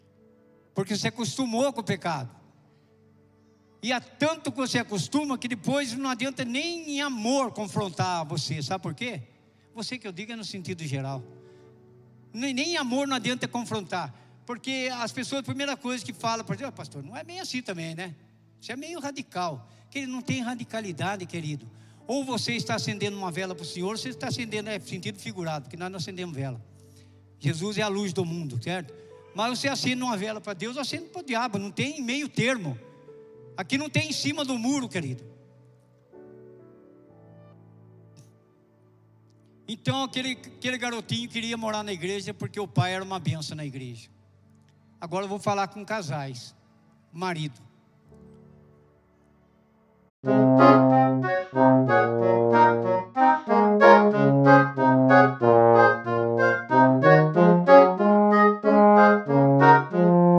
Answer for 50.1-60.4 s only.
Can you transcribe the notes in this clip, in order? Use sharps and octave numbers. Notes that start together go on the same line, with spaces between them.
C3 G#3
C#4 F4 G#4
C4
F#4 C#5
C3 D#4
A#2 G#4 C#5 F#5
F#3
A#3 D#4 A#4
F#3
C4 D#4
G#3 A#3
G#3 F4 A#4 C#5
C#3 G#3
C#4 G#4 C5
C3 D#4
G#4 C#5 F#5
A#2 F4
G#4 C5
A#2 F4
C5 F5
C3 D#4
D#3 F#4 C#5
F3 G#3
F#3 C#4 G#4 C#5
G#3 F4
G#4 D#5
G#3 C#4
G#4 C5 F5
C#3 A#3
D#4 F#4 A#4
F3 G#3